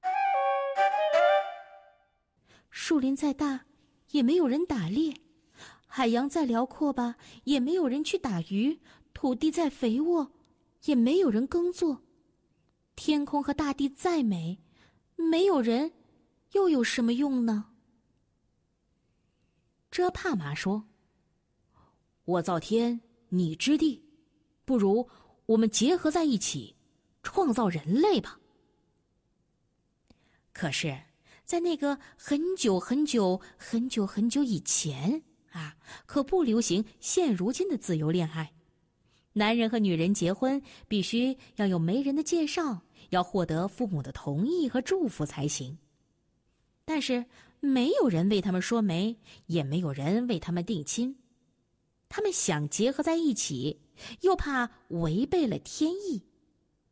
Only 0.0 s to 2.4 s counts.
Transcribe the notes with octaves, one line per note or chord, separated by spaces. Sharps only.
F#5
G5 G#5
F#5
C#5
D5 G5
G#5
D#5
D5 E5
F5
G5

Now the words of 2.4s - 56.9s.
树林再大也没有人打猎，海洋再辽阔吧也没有人去打鱼，土地再肥沃也没有人耕作，天空和大地再美，没有人又有什么用呢？”遮帕麻说：“我造天，你织地，不如我们结合在一起，创造人类吧。”可是，在那个很久很久很久很久以前啊，可不流行现如今的自由恋爱。男人和女人结婚必须要有媒人的介绍，要获得父母的同意和祝福才行。但是没有人为他们说媒，也没有人为他们定亲。他们想结合在一起，又怕违背了天意。